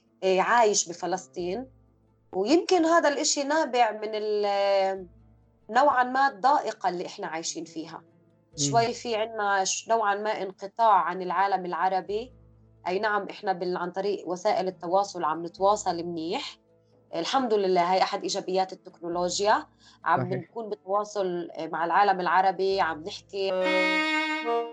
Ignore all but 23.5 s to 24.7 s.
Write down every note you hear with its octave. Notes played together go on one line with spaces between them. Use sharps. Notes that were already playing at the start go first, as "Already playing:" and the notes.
Already playing: F#3
D#4
A#3